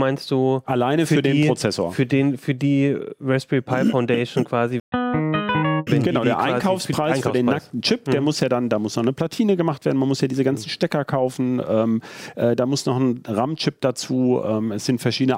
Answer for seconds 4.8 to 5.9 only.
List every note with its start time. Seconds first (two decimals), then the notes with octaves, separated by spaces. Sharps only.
4.94 B3
5.14 D#3
5.34 G#3 D#5
5.49 B4
5.55 D#3
5.64 C#5